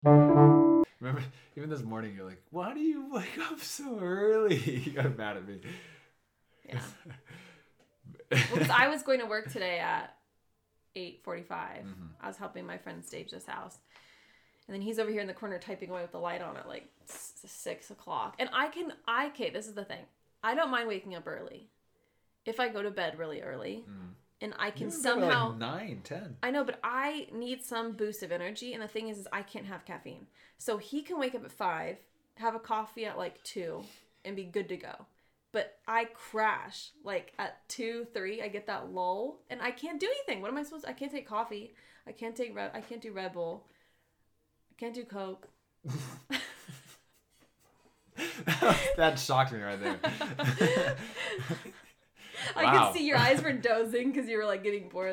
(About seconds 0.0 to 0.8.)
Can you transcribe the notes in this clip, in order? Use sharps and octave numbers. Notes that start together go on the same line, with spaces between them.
D3 D4
D4
E4
D3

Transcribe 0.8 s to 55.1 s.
Remember even this morning you're like, Why do you wake up so early? you got mad at me. Yeah. well, 'cause I was going to work today at eight forty-five. Mm-hmm. I was helping my friend stage this house, and then he's over here in the corner typing away with the light on at like s- six o'clock. And I can, I okay. This is the thing. I don't mind waking up early, if I go to bed really early, and I can Mm. Somehow. like nine, ten. I know, but I need some boost of energy, and the thing is, is I can't have caffeine. So he can wake up at five, have a coffee at like two, and be good to go. But I crash like at two, three. I get that lull, and I can't do anything. What am I supposed? to I can't take coffee. I can't take Red. I can't do Red Bull. Can't do Coke. that shocked me right there. I Wow. could see your eyes were dozing because you were like getting bored.